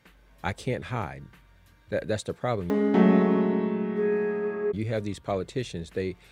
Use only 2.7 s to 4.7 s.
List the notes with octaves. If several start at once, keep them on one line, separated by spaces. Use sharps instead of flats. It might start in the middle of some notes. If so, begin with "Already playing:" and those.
Already playing: G#3 C#4
F#3 A3
G#4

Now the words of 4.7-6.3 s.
You have these politicians; they